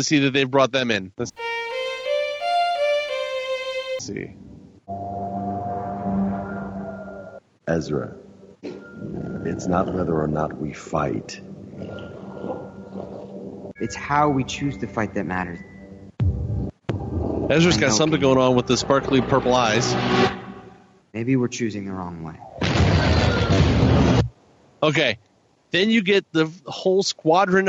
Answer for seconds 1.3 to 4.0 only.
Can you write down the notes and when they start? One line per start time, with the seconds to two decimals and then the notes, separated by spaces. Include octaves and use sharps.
1.38 A#4
1.73 C5
2.08 D5
2.43 F5
2.78 D5
3.12 C5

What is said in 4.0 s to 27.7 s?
see. Ezra. It's not whether or not we fight. It's how we choose to fight that matters. Ezra's got something going on with the sparkly purple eyes. Maybe we're choosing the wrong way. Okay. Then you get the whole squadron